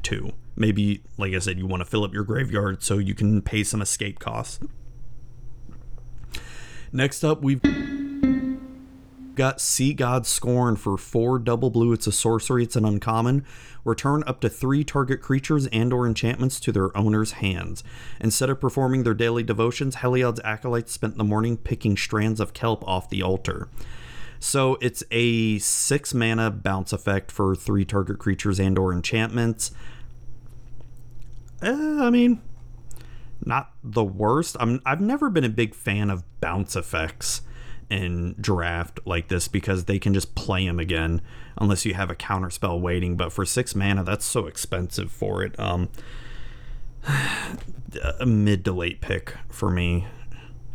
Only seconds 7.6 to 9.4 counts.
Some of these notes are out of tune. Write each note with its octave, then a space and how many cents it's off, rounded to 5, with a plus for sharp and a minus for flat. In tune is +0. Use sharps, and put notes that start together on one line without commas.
C#4 +15
C4 +0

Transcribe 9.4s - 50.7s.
got Sea God's Scorn for four double blue. It's a sorcery. It's an uncommon. Return up to three target creatures and/or enchantments to their owner's hands. Instead of performing their daily devotions, Heliod's acolytes spent the morning picking strands of kelp off the altar. So it's a six mana bounce effect for three target creatures and/or enchantments. Eh, I mean, not the worst. I'm I've never been a big fan of bounce effects in draft like this because they can just play him again unless you have a counterspell waiting. But for six mana, that's so expensive for it. Um, a mid to late pick for me.